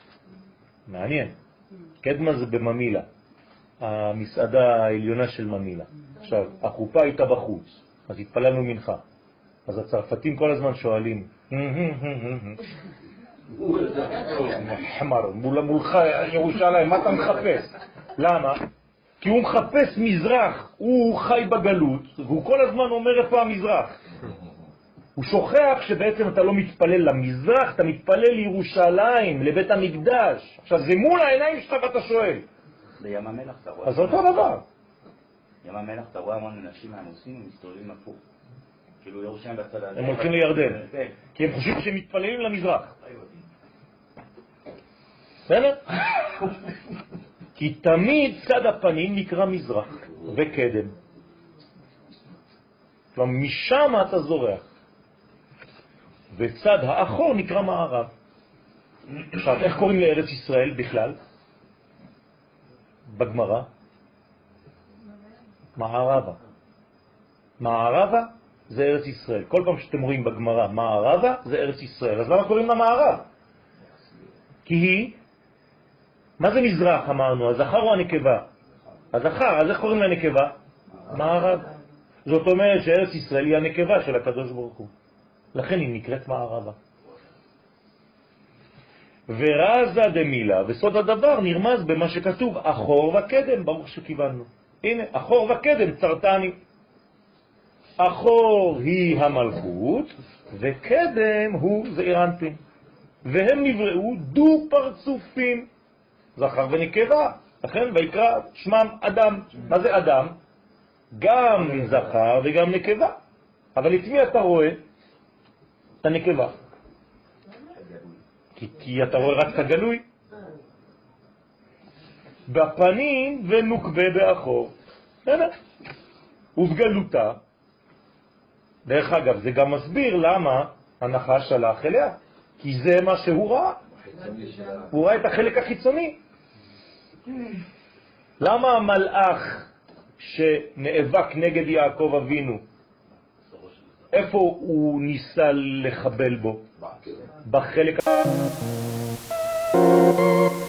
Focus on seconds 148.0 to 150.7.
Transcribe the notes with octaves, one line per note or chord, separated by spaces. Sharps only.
D#4 C#5 D#5 G5
C#3 E3
A#2
E5
F3 C#4 F4 F#4 A#4 C5
F3 A#4 C#5 C6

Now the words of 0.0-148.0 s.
מעניין. קדמה זה בממילה, המסעדה העליונה של ממילה. עכשיו, החופה הייתה בחוץ, אז התפללנו מנחה. אז הצרפתים כל הזמן שואלים, חמר, מול- מולך ירושלים, מה אתה מחפש? למה? כי הוא מחפש מזרח, הוא חי בגלות, והוא כל הזמן אומר איפה המזרח. הוא שוכח שבעצם אתה לא מתפלל למזרח, אתה מתפלל לירושלים, לבית המקדש. עכשיו, זה מול העיניים שלך ואתה שואל. בים המלח אתה רואה. אז זה אותו דבר. ים המלח אתה רואה המון אנשים מהנוסעים מסתובבים הפוך. כאילו ירושלים בצד הזה. הם הולכים לירדן. כן. כי הם חושבים שהם מתפללים למזרח. בסדר? כי תמיד צד הפנים נקרא מזרח וקדם. כלומר, משם אתה זורח. וצד האחור נקרא מערב. עכשיו, איך קוראים לארץ ישראל בכלל? בגמרא? מערבה. מערבה זה ארץ ישראל. כל פעם שאתם רואים בגמרא מערבה זה ארץ ישראל. אז למה קוראים לה מערב? כי היא מה זה מזרח אמרנו? הזכר או הנקבה? הזכר, אז איך קוראים לנקבה? מערב. זאת אומרת שארץ ישראל היא הנקבה של הקדוש ברוך הוא. לכן היא נקראת מערבה. ורזה דמילה, וסוד הדבר נרמז במה שכתוב, אחור וקדם, ברוך שכיוונו. הנה, אחור וקדם, צרטני. אחור היא המלכות, וקדם הוא זעיר אנפין. והם נבראו דו פרצופים, זכר ונקבה. לכן ויקרא שמם אדם. מה זה אדם? גם זכר וגם נקבה. אבל את מי אתה רואה? את הנקבה. כי, כי אתה רואה רק את הגלוי. בפנים ונוקבה באחור. ובגלותה, דרך אגב, זה גם מסביר למה הנחש שלח אליה, כי זה מה שהוא ראה. הוא ראה את החלק החיצוני. למה המלאך שנאבק נגד יעקב אבינו, איפה הוא ניסה לחבל בו? בחלק